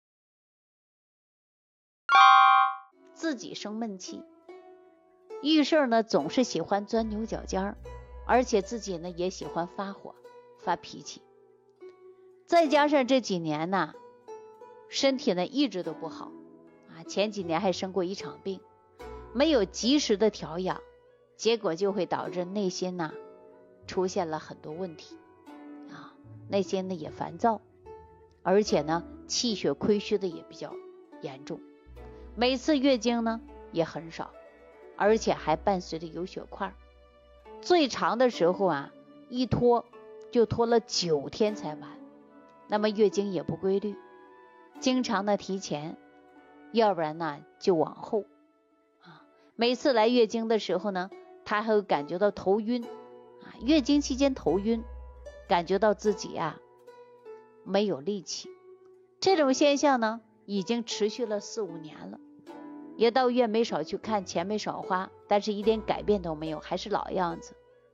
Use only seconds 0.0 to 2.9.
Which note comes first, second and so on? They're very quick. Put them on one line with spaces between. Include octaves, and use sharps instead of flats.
F6 C#6 G5 D#6 C6